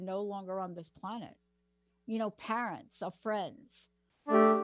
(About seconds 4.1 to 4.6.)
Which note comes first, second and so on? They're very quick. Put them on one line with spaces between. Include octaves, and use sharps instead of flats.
D4 A3 G4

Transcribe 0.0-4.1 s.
no longer on this planet. You know, parents of friends,